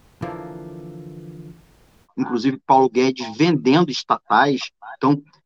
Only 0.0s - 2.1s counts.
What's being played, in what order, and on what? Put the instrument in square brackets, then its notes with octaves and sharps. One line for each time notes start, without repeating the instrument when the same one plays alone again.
[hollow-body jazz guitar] D3 E3 F3 A#3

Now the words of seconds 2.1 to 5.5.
Inclusive Paulo Guedes vendendo estatais, então